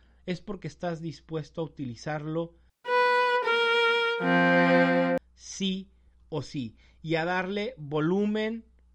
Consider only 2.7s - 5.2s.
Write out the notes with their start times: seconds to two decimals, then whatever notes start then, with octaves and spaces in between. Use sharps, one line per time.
2.87 B4
3.45 A#4
4.22 F3 C4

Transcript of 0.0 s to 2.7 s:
es porque estás dispuesto a utilizarlo